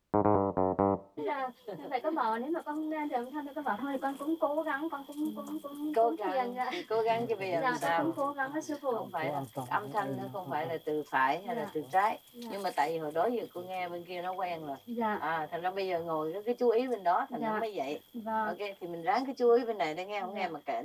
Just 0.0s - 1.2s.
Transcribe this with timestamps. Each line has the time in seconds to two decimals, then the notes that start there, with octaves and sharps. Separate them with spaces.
0.14 G#2
0.25 G#2
0.35 G2
0.57 F#2
0.79 G2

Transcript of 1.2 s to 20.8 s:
là vậy con bảo nếu mà con âm thanh thì con bảo thôi con cũng cố gắng con cũng cũng cũng Cố gắng, dạ. cố gắng chứ bây giờ dạ, làm con sao? cũng cố gắng đó sư phụ không phải là âm thanh nó không phải là từ phải hay là Dạ. từ trái. Dạ. nhưng mà tại vì hồi đó giờ cô nghe bên kia nó quen rồi. Dạ. À thành ra bây giờ ngồi cứ chú ý bên đó thành Dạ. nó mới vậy. Vâng. ok thì mình ráng cứ chú ý bên này để nghe không nghe mà kệ